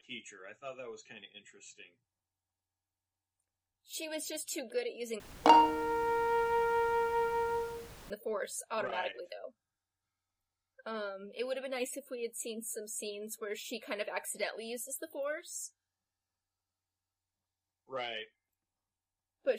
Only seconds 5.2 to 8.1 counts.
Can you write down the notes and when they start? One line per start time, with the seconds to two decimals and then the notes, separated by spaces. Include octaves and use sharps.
5.46 D#4 A#4 G#5 A#5